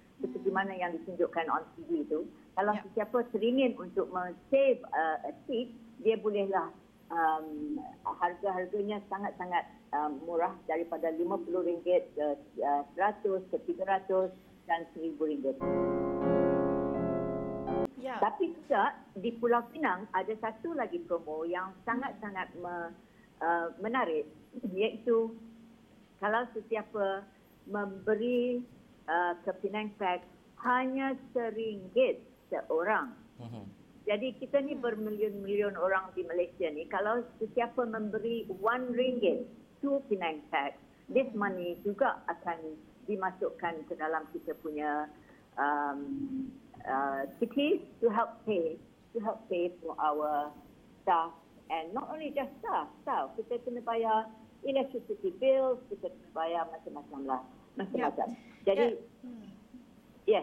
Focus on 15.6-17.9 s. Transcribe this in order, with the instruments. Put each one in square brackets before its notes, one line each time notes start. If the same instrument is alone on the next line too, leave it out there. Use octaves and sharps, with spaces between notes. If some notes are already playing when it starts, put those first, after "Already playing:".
Already playing: [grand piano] F2 C3 F3 G#3 C#4 C6
F2 C3 F3 G#3 C#4
F2 C3 F3 G#3 C#4 E5
C3 F3 G#3 C#4 G5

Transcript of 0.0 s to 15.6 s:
seperti hmm. mana yang ditunjukkan on TV tu. Kalau yeah. sesiapa teringin untuk save uh, a seat, dia bolehlah um, harga-harganya sangat-sangat um, murah daripada RM50 ke uh, 100 ke 300 dan RM1000.